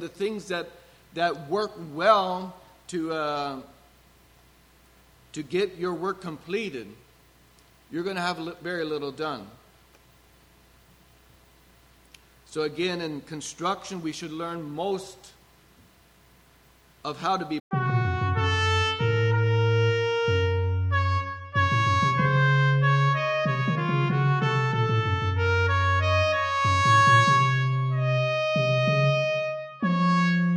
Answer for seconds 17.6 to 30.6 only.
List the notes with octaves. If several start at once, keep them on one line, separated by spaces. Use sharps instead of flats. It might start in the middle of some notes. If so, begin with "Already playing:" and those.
C3 F#4
A#2
F2
F#2
F#2 A4
A2 A#4
A#4
F#2
C#5
F#2 C#5
A2
F#2
C3
C#3 C5
C#5
D#5
C3 C#5
D#3
F4
C#3
C#3 F#4
C3 A4
A#2 A4
A2
F#2
F#2
A#4
C#5
D#5
C#5
F#2
A2
A#2
C3
D#5
C3
C#3
F3 C#5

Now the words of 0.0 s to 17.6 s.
the things that, that work well to, uh, to get your work completed, you're going to have very little done. So, again, in construction, we should learn most of how to be